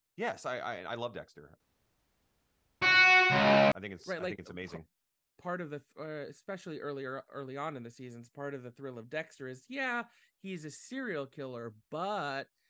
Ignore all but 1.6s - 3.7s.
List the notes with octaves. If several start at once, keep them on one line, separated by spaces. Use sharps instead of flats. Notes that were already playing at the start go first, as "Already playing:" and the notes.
F#4
C#2